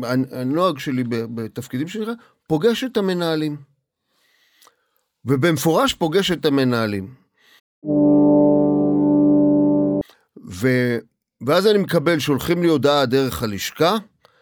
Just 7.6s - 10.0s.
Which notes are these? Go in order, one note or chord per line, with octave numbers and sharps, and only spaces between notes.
D2 D3 G3 D4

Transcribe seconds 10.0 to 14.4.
ו... ואז אני מקבל, שולחים לי הודעה דרך הלשכה,